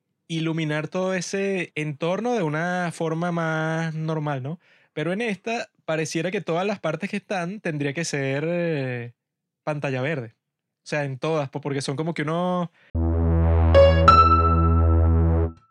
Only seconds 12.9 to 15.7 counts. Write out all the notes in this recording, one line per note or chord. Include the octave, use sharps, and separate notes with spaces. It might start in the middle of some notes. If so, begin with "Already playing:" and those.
E2
C#5
E6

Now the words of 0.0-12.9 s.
iluminar todo ese entorno de una forma más normal, ¿no? Pero en esta pareciera que todas las partes que están tendría que ser eh, pantalla verde. O sea, en todas, po- porque son como que unos